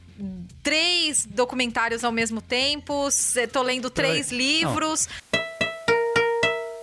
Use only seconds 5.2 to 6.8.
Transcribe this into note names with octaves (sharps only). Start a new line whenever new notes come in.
E5
E5
A#4
A#4
E5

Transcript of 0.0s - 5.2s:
três documentários ao mesmo tempo, tô lendo três Peraí. livros.